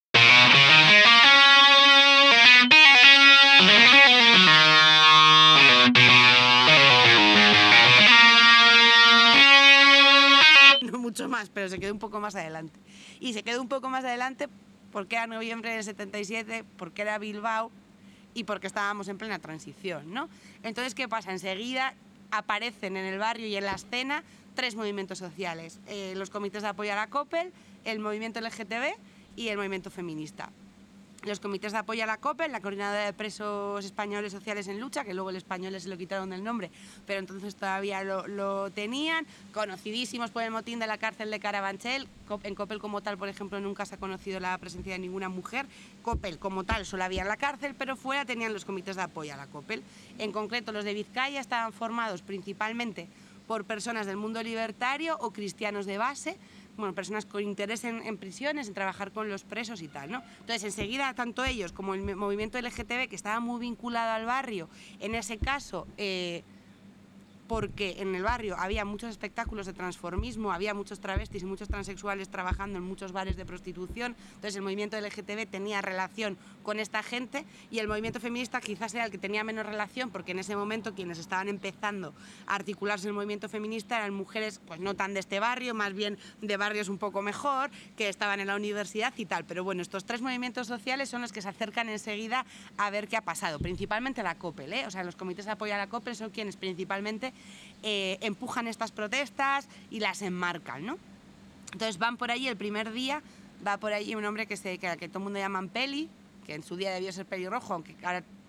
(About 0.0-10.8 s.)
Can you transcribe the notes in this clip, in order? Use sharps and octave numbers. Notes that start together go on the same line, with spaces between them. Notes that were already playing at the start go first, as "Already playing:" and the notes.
A#2
B2
C#3
D#3
G#3
A#3
C#4
A#3
B3
D#4
C#4
B3
C#4
F#3
G#3
A#3
B3
C#4
B3
A#3
F#3
D#3
C#3
B2
B2
B2
D#3
C#3
B2
A#2
G#2
G#2
G#2
A#2
B2
G#3
B3
A#3
C#4
D#4
C#4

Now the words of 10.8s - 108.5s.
no mucho más, pero se quedó un poco más adelante. Y se quedó un poco más adelante porque era noviembre del 77, porque era Bilbao y porque estábamos en plena transición, ¿no? Entonces, ¿qué pasa? Enseguida aparecen en el barrio y en la escena tres movimientos sociales, eh, los comités de apoyo a la COPEL, el movimiento LGTB y el movimiento feminista los comités de apoyo a la COPE, la Coordinadora de Presos Españoles Sociales en Lucha, que luego el español se lo quitaron del nombre, pero entonces todavía lo, tenían, conocidísimos por el motín de la cárcel de Carabanchel. En COPEL como tal, por ejemplo, nunca se ha conocido la presencia de ninguna mujer. COPEL como tal solo había en la cárcel, pero fuera tenían los comités de apoyo a la COPEL. En concreto, los de Vizcaya estaban formados principalmente por personas del mundo libertario o cristianos de base, bueno, personas con interés en, prisiones, en trabajar con los presos y tal, ¿no? Entonces, enseguida, tanto ellos como el movimiento LGTB, que estaba muy vinculado al barrio, en ese caso, eh, porque en el barrio había muchos espectáculos de transformismo, había muchos travestis y muchos transexuales trabajando en muchos bares de prostitución, entonces el movimiento LGTB tenía relación con esta gente y el movimiento feminista quizás era el que tenía menos relación porque en ese momento quienes estaban empezando a articularse en el movimiento feminista eran mujeres pues no tan de este barrio, más bien de barrios un poco mejor, que estaban en la universidad y tal, pero bueno, estos tres movimientos sociales son los que se acercan enseguida a ver qué ha pasado, principalmente la COPEL, ¿eh? o sea, los comités de apoyo a la COPEL son quienes principalmente eh, empujan estas protestas y las enmarcan, ¿no? Entonces van por allí el primer día, va por allí un hombre que, se, que, que todo el mundo llaman Peli, que en su día debió ser pelirrojo, aunque ahora